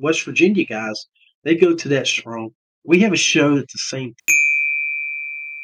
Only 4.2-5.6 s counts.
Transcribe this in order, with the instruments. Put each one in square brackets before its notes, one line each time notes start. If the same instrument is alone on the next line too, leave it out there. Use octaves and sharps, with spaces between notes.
[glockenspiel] D7 D#7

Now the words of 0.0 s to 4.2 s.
West Virginia guys. They go to that strong. We have a show at the same